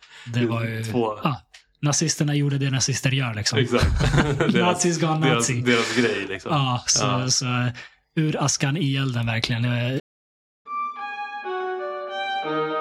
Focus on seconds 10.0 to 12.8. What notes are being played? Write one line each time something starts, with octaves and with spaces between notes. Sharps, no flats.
D6
G#5
F#4 F#5
D5
G5
D#3 D#4